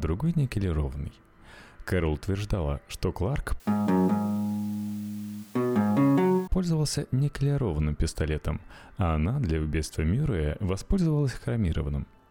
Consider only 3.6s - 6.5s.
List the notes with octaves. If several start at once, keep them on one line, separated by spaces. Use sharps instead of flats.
G#2
F#2
G#2
B2
G#2
C#3
F#3